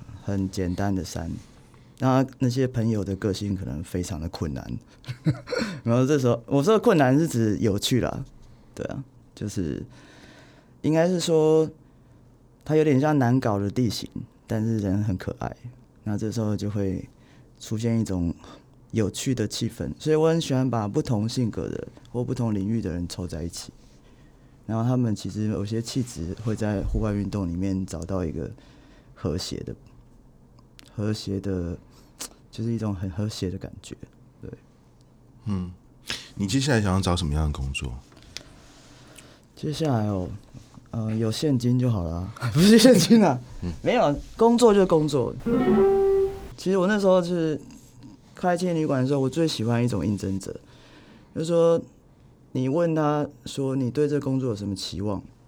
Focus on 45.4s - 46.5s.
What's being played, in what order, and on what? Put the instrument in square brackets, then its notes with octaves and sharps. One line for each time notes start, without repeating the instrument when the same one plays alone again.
[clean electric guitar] A#3
C4
F#4
A3
G4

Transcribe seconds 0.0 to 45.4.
很简单的山。那那些朋友的个性可能非常的困难，然后这时候我说的困难是指有趣啦，对啊，就是应该是说它有点像难搞的地形，但是人很可爱，那这时候就会出现一种有趣的气氛，所以我很喜欢把不同性格的或不同领域的人凑在一起，然后他们其实有些气质会在户外运动里面找到一个和谐的和谐的。就是一种很和谐的感觉，对。嗯，你接下来想要找什么样的工作？接下来哦，呃，有现金就好了， 不是现金啊，嗯、没有工作就工作。